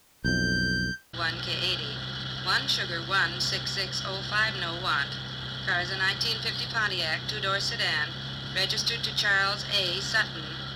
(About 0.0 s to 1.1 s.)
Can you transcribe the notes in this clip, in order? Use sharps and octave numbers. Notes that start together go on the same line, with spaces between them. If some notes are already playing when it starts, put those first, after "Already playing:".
B1 F2 G6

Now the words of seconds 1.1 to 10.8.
1K80. 1 Sugar 1 6605 no want. Car is a 1950 Pontiac two-door sedan. Registered to Charles A. Sutton.